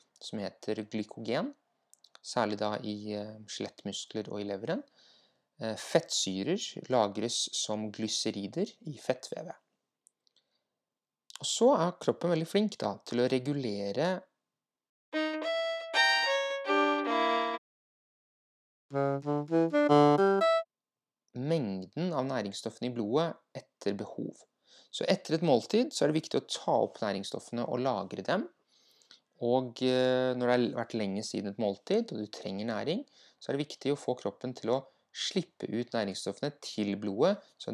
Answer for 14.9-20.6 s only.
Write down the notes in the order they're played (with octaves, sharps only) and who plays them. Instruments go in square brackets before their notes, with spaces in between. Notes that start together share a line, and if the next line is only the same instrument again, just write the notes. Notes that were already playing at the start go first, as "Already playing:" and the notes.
[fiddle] D#4
E5
G5 A#5
C#5
D4 G4
A#3 E4
[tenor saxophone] C#3
D3
E3
D4
D3
G3
E5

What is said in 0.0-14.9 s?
som heter glykogen, særlig da i eh, skjelettmuskler og i leveren. Eh, fettsyrer lagres som glyserider i fettvevet. Og så er kroppen veldig flink da, til å regulere